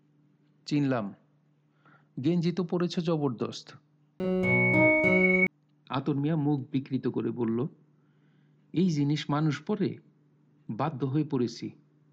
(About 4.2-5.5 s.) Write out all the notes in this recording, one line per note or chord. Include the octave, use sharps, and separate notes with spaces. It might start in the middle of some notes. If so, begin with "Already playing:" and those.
Already playing: F#3
B2 C#7
D#4
F#3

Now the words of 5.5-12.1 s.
আতর মিয়া মুখ বিকৃত করে বলল, এই জিনিস মানুষ পরে? বাধ্য হয়ে পড়েছি